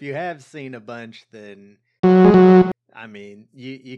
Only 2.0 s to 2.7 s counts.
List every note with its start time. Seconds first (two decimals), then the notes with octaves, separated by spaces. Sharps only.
2.03 F#3
2.24 G#3
2.34 F#3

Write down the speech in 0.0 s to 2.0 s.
you have seen a bunch, then